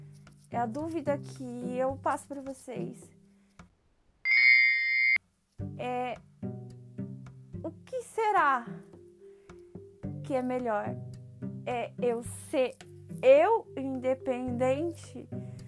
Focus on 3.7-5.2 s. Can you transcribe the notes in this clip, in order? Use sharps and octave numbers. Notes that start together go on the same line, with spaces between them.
C7
C#7
A#6
C7